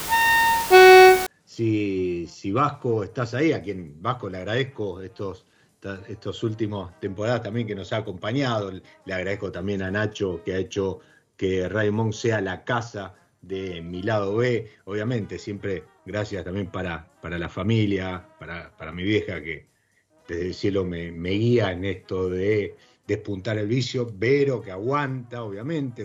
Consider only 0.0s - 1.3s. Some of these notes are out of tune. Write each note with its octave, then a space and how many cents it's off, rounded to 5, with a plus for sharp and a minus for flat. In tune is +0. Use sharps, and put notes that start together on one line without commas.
A#5 -30
F#4 +15